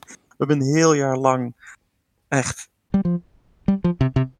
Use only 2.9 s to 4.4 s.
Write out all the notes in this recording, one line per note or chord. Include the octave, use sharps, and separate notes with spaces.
G3
F3
G3
F3
C3
C3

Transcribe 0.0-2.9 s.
We hebben een heel jaar lang echt